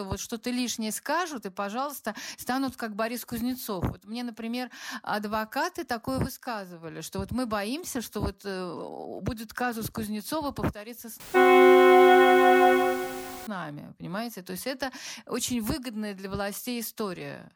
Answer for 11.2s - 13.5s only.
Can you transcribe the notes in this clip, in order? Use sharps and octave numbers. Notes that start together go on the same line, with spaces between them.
C4 F#4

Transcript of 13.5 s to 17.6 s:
нами, понимаете? То есть это очень выгодная для властей история,